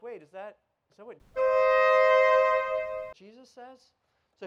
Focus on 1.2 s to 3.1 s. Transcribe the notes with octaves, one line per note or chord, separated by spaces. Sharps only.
C5 D#5